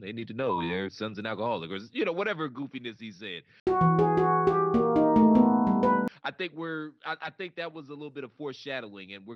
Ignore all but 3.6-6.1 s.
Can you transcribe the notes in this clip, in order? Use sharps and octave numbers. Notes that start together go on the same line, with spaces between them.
F#4
E3
G#4
F#4
G4
A#3
D#4
A3
B3
G3
B4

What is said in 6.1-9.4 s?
I think we're, I, I think that was a little bit of foreshadowing, and we're